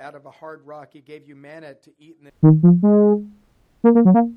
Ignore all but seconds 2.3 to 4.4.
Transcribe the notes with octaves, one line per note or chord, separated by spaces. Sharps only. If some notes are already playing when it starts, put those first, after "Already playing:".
D#3
F3
G#3
A#3
A#3
F#3
A#3